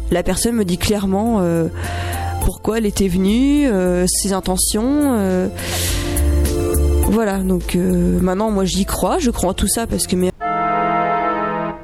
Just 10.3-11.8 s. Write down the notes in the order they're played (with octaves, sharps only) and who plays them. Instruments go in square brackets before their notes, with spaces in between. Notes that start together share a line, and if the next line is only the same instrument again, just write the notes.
[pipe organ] E3 G#3 D#4 [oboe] A4 [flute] F5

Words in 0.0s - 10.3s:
La personne me dit clairement pourquoi elle était venue, euh, ses intentions. euh, voilà, donc euh, maintenant moi j'y crois, je crois en tout ça parce que mes